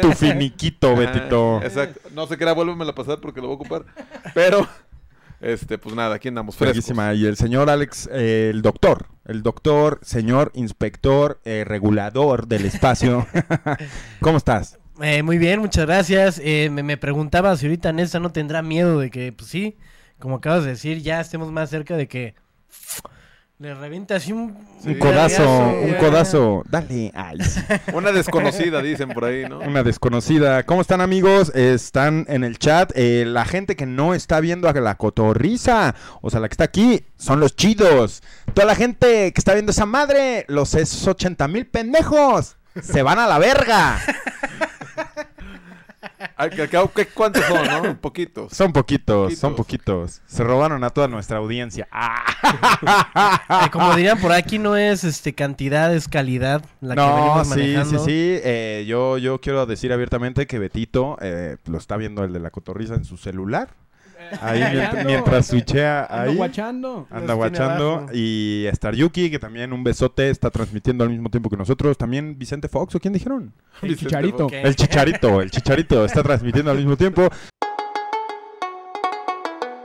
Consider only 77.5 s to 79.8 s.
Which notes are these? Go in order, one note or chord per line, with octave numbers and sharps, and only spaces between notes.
G#4
G#4
G#4
A4
G#4
F#4
G#4
F#4
G#4
F#4
E4
B3